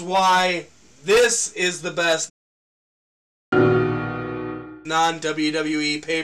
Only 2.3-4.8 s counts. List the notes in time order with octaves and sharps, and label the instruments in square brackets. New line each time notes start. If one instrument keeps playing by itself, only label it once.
[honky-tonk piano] A#1 B2 D#3 F4 F#4 F6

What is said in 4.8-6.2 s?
non WWE pay